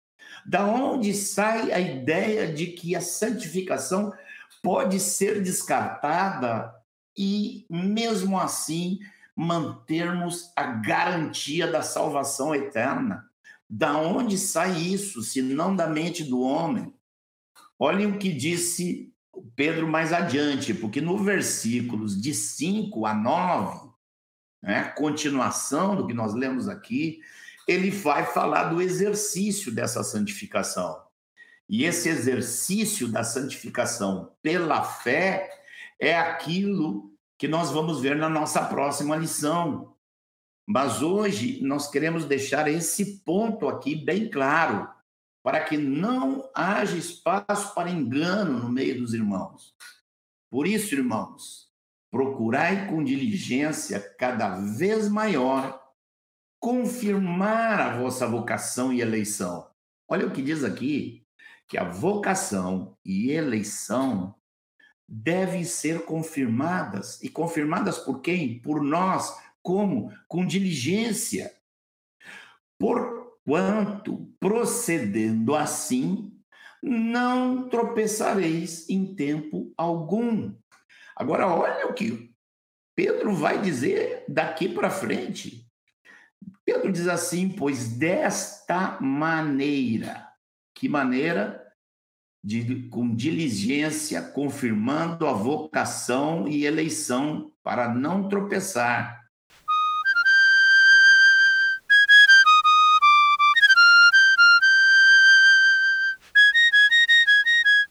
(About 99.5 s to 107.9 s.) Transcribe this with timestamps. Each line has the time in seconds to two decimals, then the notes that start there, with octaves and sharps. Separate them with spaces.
99.68 D#6
100.05 G6
100.15 F6
100.25 G6
101.90 G#6
102.08 G#6
102.28 G6
102.45 D#6
102.64 D#6
103.02 D6
103.39 D6
103.55 A#6
103.61 G#6
103.68 G6
103.76 F6
104.12 G6
104.37 F6
104.61 G6
106.35 G#6
106.54 A#6
106.72 G#6
106.91 A#6
107.08 A#6
107.27 G#6
107.45 A#6
107.65 G#6